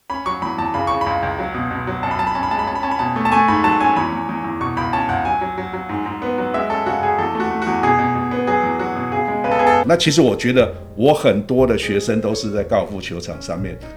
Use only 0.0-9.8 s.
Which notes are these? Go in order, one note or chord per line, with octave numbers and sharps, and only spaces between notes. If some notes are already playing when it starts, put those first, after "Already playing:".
C#4 B5
F#3 C#6
E2 B5
E2 A5
C#3 B5
C#3 C#6
B5
C#2
C#2
F#3
B2
B2
F#3
F#2 A5
B5
F#2 A5
B5
C#4 A5
B5
G#3 A5
B5
C#4 A5
B5
C#4 A5
B5
B2 A5
A3
A5
A3 G#5
G#2 B5
F#3 A5
C#4 G#5
E2 B5
E2
E2
E2
B2 C#6
C#2 B5
C#4 A5
C#2 F#5
F#3 G#5
F#3
F#3
F#3
G#2
G#2
B3
F#3
G#3 E5
C#4 A4
C#3 F#4
C#3 G#4
E2 A4
A3 F#4
A3
F#4
E2
B2 G#4
B2
B2
B3
F#3 G#4
E2
F#3 F#4
B2
C#3 G#4
G#3
C#3 B4
A4
B3 G#4
A4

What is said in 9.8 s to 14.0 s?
那其实我觉得我很多的学生都是在高尔夫球场上面